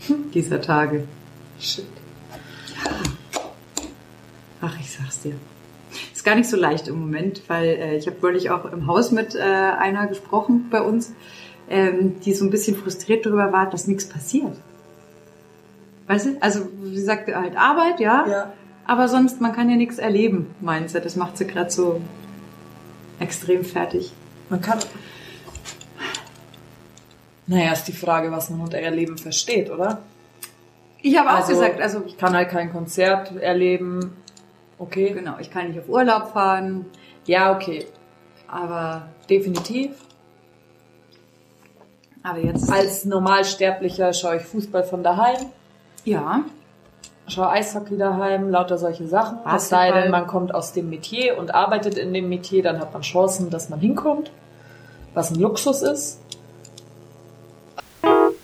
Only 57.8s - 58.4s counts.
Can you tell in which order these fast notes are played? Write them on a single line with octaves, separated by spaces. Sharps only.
E4 G#4 F#4 A#4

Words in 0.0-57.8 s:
dieser Tage. Shit. Ach, ich sag's dir. Ist gar nicht so leicht im Moment, weil äh, ich habe neulich auch im Haus mit äh, einer gesprochen bei uns, ähm, die so ein bisschen frustriert darüber war, dass nichts passiert. Weißt du? Also sie sagte halt Arbeit, ja, Ja. aber sonst man kann ja nichts erleben, meint sie. Das macht sie gerade so extrem fertig. Man kann. Naja, ist die Frage, was man unter Erleben versteht, oder? Ich habe auch gesagt, also ich kann halt kein Konzert erleben. Okay. genau, ich kann nicht auf Urlaub fahren, Ja, okay. aber Definitiv. aber jetzt Als Normalsterblicher schaue ich Fußball von daheim, ja, schaue Eishockey daheim, lauter solche Sachen. Es sei denn, man kommt aus dem Metier und arbeitet in dem Metier, dann hat man Chancen, dass man hinkommt, was ein Luxus ist.